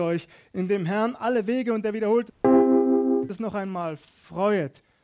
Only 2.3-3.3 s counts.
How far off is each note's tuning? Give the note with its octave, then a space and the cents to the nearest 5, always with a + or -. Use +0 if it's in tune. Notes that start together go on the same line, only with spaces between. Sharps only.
C4 +0 E4 +45 G4 +40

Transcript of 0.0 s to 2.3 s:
euch in dem Herrn alle Wege und er wiederholt